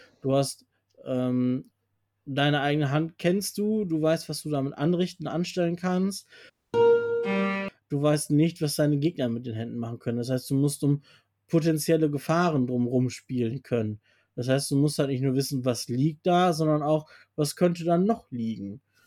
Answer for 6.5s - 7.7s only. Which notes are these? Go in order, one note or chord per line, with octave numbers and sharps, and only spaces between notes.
A#4
G3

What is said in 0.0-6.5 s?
Du hast ähm, deine eigene Hand kennst du, du weißt, was du damit anrichten, anstellen kannst,